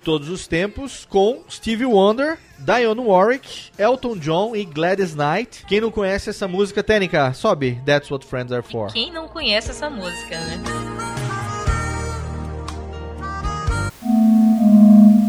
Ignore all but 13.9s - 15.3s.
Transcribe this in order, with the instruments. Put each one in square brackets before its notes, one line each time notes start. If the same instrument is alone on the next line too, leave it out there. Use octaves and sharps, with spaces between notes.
[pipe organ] A3 B3
G#3 A#3